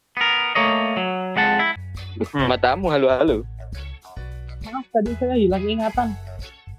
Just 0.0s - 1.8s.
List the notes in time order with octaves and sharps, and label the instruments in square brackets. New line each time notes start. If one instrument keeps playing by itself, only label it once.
[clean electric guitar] B3 A#4
A3 A#3 C#5 D#5
F#3
F2 G#3 F#5 A5
E4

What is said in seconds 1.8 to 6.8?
Hmm. Matamu halo-halo. Maaf, tadi saya hilang ingatan.